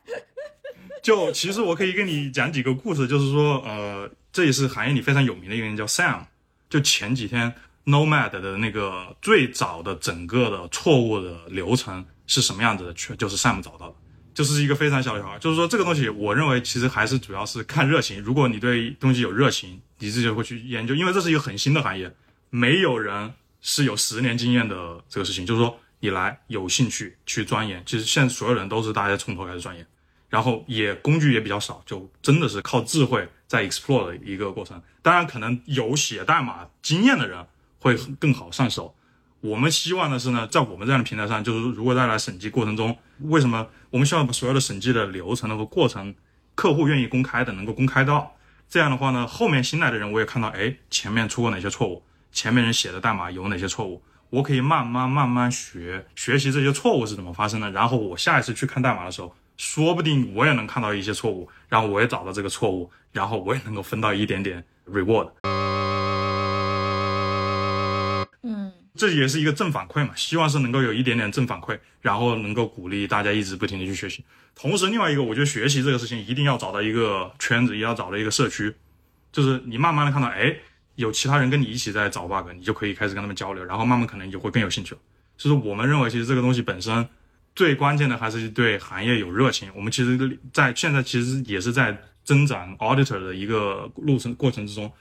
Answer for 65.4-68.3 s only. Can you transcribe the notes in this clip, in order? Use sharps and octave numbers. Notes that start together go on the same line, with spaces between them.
G2 C#5 C6 D#6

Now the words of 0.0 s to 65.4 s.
就其实我可以跟你讲几个故事，就是说，呃。这也是行业里非常有名的一个人，叫 Sam。就前几天 Nomad 的那个最早的整个的错误的流程是什么样子的，全就是 Sam 找到的，就是一个非常小的小孩。就是说这个东西，我认为其实还是主要是看热情。如果你对东西有热情，你自己会去研究，因为这是一个很新的行业，没有人是有十年经验的这个事情。就是说你来有兴趣去钻研，其实现在所有人都是大家从头开始钻研。然后也工具也比较少，就真的是靠智慧在 explore 的一个过程。当然，可能有写代码经验的人会更好上手。我们希望的是呢，在我们这样的平台上，就是如果在来审计过程中，为什么我们希望把所有的审计的流程和过程，客户愿意公开的能够公开到？这样的话呢，后面新来的人我也看到，哎，前面出过哪些错误，前面人写的代码有哪些错误，我可以慢慢慢慢学学习这些错误是怎么发生的，然后我下一次去看代码的时候。说不定我也能看到一些错误，然后我也找到这个错误，然后我也能够分到一点点 reward。